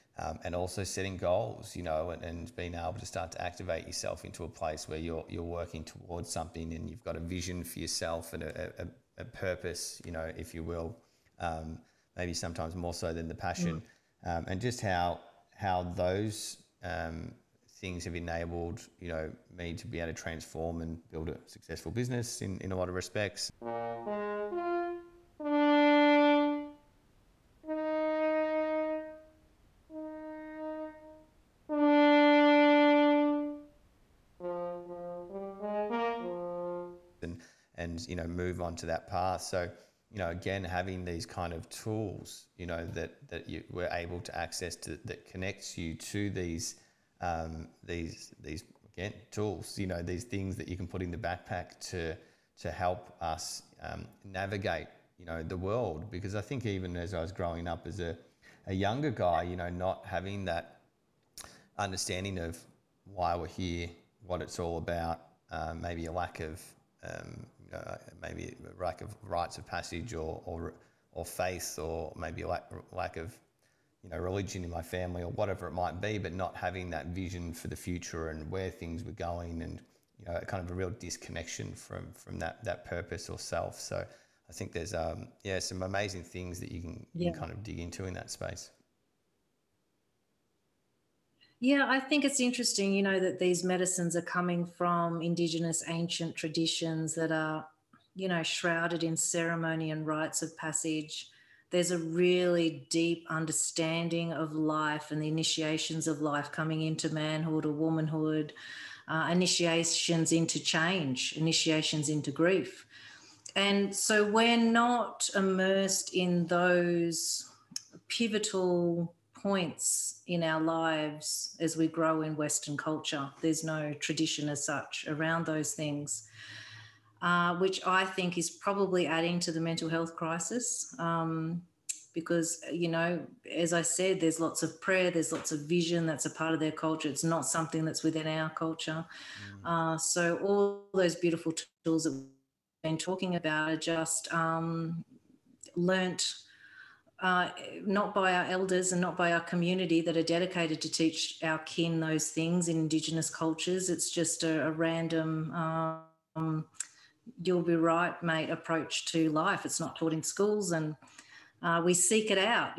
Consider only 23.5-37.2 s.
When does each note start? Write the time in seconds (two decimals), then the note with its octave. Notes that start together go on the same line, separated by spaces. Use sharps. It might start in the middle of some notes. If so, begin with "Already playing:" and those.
23.62 A#2
24.06 G#3
24.52 F4
25.41 D4
27.66 D#4
29.91 D#4
31.71 D4
34.40 F3
34.86 F3
35.30 G3
35.60 G#3
35.90 A#3
36.21 F3